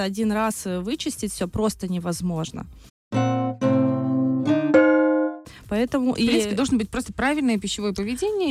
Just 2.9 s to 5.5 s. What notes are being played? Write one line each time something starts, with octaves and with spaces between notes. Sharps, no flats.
A#2 C4 F#5
A2 C3 C4
D3 D4 D#4
D#4 C5 F5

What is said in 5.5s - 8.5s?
Поэтому В принципе, должно быть просто правильное пищевое поведение.